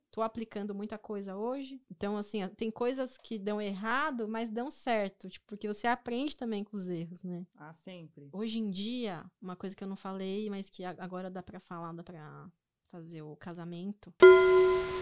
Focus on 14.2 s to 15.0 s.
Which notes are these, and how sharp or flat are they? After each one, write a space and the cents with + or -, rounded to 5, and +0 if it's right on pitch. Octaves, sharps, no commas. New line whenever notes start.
F#4 +5